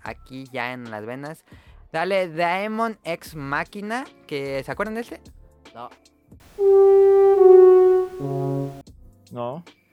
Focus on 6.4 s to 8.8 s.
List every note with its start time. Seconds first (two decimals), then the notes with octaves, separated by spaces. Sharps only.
6.60 G4
7.37 F#4
8.21 C#3